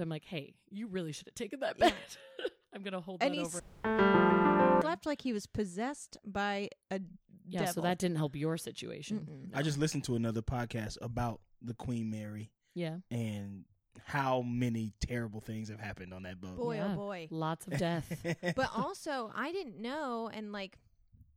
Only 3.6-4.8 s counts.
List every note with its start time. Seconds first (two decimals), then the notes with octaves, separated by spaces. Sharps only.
3.84 A3
3.99 G3
4.14 F3
4.30 G3
4.45 D4
4.59 C4